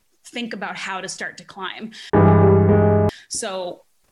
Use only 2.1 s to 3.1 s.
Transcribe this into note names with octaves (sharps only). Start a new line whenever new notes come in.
G2 E3 G#3
G3
G#3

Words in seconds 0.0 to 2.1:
think about how to start to climb.